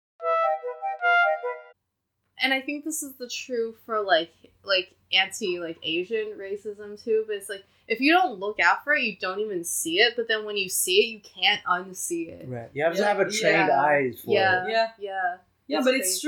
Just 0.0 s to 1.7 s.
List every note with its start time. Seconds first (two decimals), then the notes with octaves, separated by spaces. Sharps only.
0.22 B4 E5
0.42 D#5 G5
0.62 B4
0.82 D#5 G5
1.02 B4 F5
1.22 D#5 G5
1.42 B4